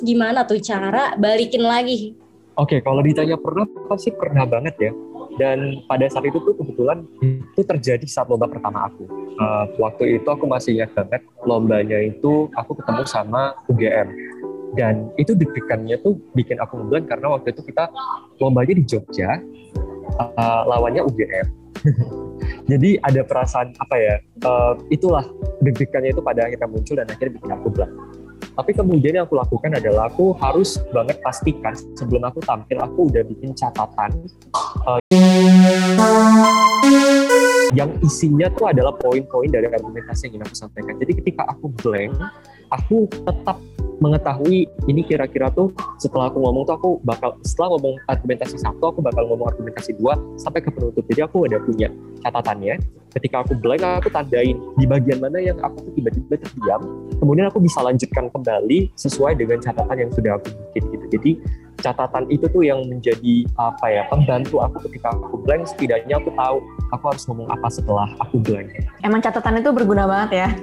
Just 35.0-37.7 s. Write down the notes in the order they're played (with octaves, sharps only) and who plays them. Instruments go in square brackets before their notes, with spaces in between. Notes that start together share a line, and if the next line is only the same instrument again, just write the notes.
[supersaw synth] F#3
A3
C6
C#4
B4